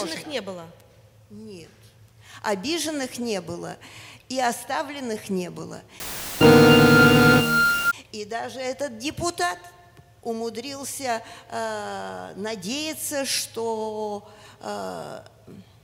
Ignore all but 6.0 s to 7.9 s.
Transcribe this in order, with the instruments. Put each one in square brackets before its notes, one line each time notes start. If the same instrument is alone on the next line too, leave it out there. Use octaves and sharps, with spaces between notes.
[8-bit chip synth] A1 D3 B3 [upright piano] D#3 A#3 [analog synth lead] F6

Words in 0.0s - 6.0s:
обиженных не было? Нет. Обиженных не было, и оставленных не было.